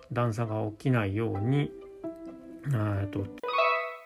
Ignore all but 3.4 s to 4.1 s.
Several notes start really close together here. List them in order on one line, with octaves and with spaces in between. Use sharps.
B4 D#6 C#6 E5